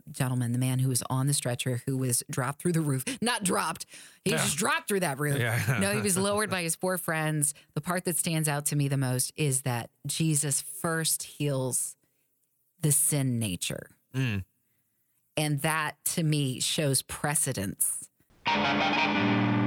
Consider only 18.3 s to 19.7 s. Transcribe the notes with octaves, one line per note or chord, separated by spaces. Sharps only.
D3 G#3 D4 G5 A#5
F5 G#5
D#5 G5
G#5
G5 A#5
A#2 G3 D4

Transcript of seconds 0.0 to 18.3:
gentleman, the man who was on the stretcher, who was dropped through the roof. Not dropped, he was just dropped through that roof. Yeah. no, he was lowered by his four friends. The part that stands out to me the most is that Jesus first heals the sin nature. And that to me shows precedence.